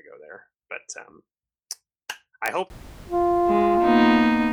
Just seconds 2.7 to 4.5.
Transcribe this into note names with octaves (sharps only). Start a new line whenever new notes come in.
F4
G#3
A#3 B3 D#4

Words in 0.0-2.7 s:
to go there. But um, I hope